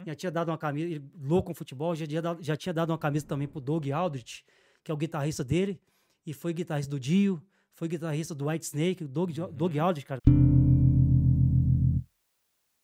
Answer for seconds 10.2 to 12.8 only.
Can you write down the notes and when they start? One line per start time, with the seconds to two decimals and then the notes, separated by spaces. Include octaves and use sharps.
10.27 E1 C3 D4